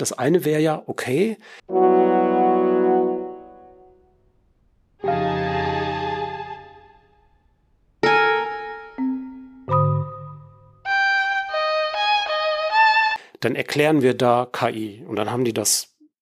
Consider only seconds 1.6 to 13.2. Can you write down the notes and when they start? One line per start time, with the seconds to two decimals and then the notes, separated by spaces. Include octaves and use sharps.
1.71 F#3 G3 B3 E4 F#4
5.04 F2 C#3 D#4 G4 G#4 F5 A5
8.03 A4 A#4 G#5
8.98 C4
9.68 G#2 D3 C5 B5 D#6
10.87 G5
11.50 D#5
11.96 G#5
12.28 D#5
12.72 A5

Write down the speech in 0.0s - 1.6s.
Das eine wäre ja, okay,